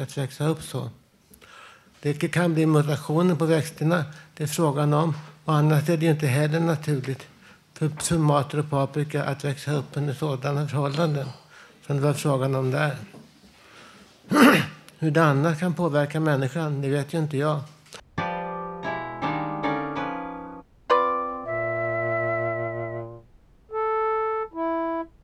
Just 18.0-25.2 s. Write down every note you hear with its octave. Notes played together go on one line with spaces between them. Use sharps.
F3 G3 G4 B4 C5 D5
B2 G#3 E4 A#5
D#3 G3 G#3 A#3 D4 D#4
D3 C#4 D#4 A#4 D5 F5
F3 A#3 C#4 B4
C4 F4 B4 D5
A#2 E5
A4
E4